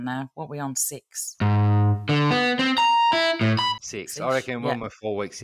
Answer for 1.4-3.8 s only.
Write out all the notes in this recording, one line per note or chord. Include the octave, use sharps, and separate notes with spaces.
G#2
D3
B3
C4
A#5
E4
A2
B5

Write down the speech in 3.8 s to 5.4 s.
Six. I reckon yeah. when we're four weeks